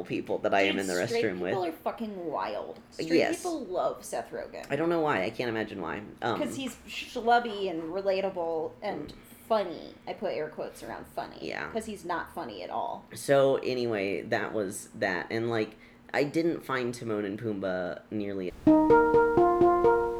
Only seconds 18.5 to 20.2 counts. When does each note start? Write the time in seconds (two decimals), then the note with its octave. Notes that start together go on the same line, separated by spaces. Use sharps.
18.67 D#4
18.90 A#4
19.14 A#4
19.37 F4
19.61 F4
19.84 A#4